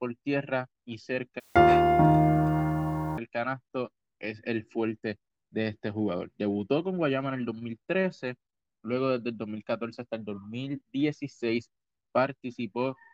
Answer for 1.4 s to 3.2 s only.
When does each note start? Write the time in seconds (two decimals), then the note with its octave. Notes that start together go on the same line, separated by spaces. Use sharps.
1.56 D#2 F4 F5
1.99 D#3